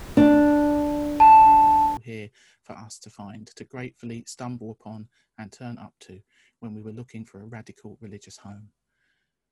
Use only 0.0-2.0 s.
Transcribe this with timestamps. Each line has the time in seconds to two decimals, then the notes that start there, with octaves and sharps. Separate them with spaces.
0.17 D4
1.20 A5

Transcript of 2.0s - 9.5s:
here for us to find, to gratefully stumble upon and turn up to when we were looking for a radical religious home.